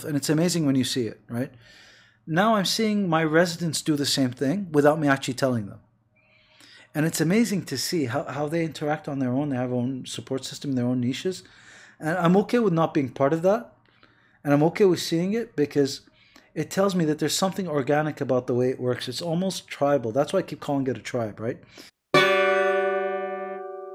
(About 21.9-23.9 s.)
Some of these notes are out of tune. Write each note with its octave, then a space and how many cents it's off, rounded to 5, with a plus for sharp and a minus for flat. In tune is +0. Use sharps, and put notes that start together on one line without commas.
G3 +0 F#4 +0 D5 -30